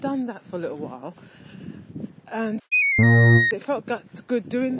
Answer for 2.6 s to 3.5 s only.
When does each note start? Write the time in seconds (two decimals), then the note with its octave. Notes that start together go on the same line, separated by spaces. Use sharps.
2.72 D#7
2.82 C#7
2.92 C7
2.99 A2
3.03 A#2 A#6